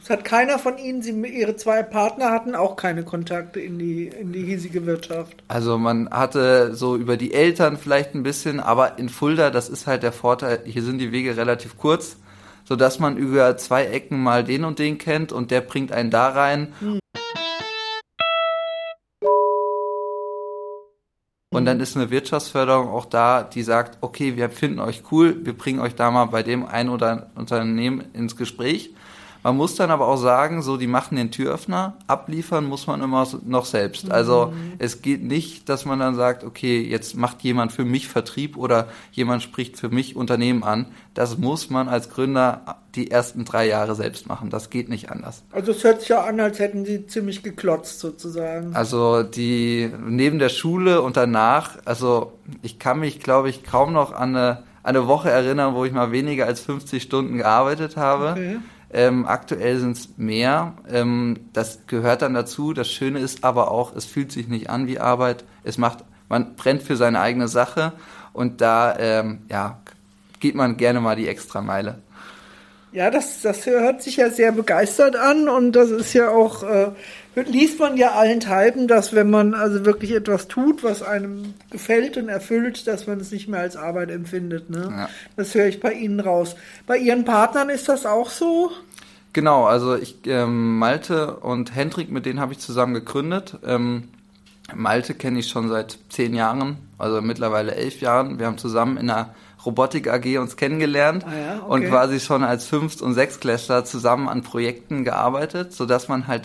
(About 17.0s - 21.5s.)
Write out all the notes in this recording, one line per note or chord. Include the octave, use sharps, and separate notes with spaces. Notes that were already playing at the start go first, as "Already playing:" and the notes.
A#4
E4
A4
E5
G#4 D5 B5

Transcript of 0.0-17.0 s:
Es hat keiner von Ihnen, Sie, Ihre zwei Partner hatten auch keine Kontakte in die, in die hiesige Wirtschaft. Also man hatte so über die Eltern vielleicht ein bisschen, aber in Fulda, das ist halt der Vorteil, hier sind die Wege relativ kurz, sodass man über zwei Ecken mal den und den kennt und der bringt einen da rein mhm.